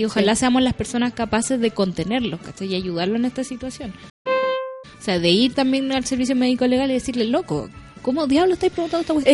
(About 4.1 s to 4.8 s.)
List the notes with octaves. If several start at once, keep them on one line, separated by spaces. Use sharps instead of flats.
C5